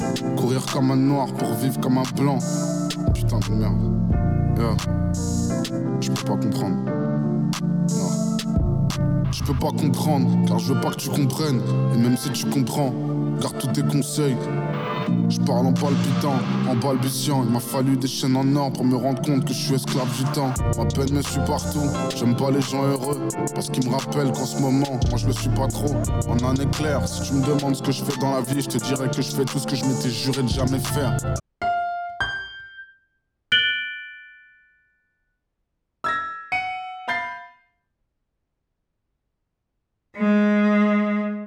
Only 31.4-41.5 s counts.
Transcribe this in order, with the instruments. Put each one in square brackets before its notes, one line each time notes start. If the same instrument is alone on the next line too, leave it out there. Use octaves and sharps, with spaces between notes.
[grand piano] F5
G6
[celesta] F#6 A6 D7 F#7 G7
[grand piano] E6 G#6 A#6
F#5 C#7 D#7
F5 B5 G6 A6 C7
[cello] G#3